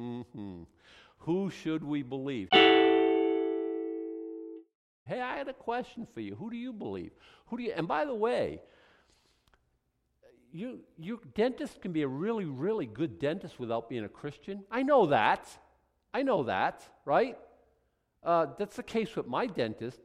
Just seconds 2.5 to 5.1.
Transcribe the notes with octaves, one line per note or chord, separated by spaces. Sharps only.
E4 G4 A4 F#5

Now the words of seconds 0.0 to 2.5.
hmm, who should we believe?